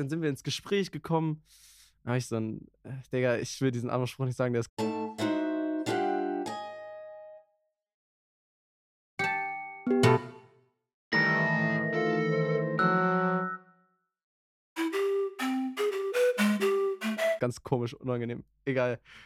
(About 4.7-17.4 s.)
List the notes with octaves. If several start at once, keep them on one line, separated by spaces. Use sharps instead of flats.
G#2 A3 A5
G#3 D#4 F#4 C5 E5
G3 D4 F4 G4 E5 F#5
D#5 G#5
G4 A5 C#7
B3 G4
B2 A3 F4
D#3 E3 G3 A3 G#4 A#5 A#6
A2
F4 A4
C5
F3 F#3 E6 F#6
E4
G4
C4
G#4
G4
B4
G#3
G4
A3
E5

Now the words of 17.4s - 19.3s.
ganz komisch, unangenehm. Egal.